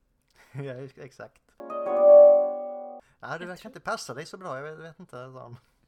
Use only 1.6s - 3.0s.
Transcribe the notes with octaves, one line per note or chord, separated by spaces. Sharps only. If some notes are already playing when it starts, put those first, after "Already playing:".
Already playing: G#3 A#3 C#4 F4 C#5
D#5
G3 B3 D4 F4 C#5
D5
C#5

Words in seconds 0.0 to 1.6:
ja, exakt.